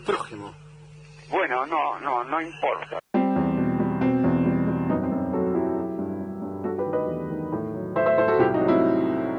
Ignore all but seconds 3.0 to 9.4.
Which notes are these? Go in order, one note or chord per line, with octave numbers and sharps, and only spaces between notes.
G3 C4
E2
B2
G3
B2 C4
E2
G3
G3
F#2 B3 D#4
C4
F#2
F#3 F#4 A4
F#3 E4 G4
F#3
G2
G2
G2
G3 F#4 A4
G4 B4
D#3
B4 D#5
E2
D#3
A2
F#3
A2 C5 E5
C5 E5
A2 A4 C5
F#4 A4
C2 E4 G4
D#4 F#4
F#3
C4 E4